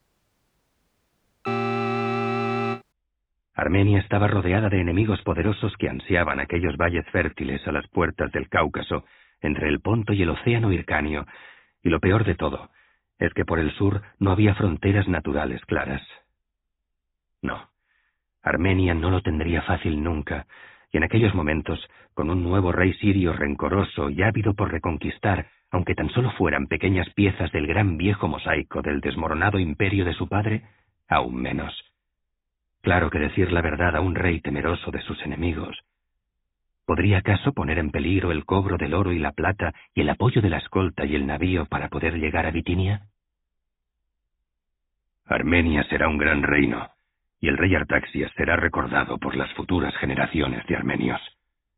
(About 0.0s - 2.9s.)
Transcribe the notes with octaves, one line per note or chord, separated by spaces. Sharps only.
A#2 G4 E6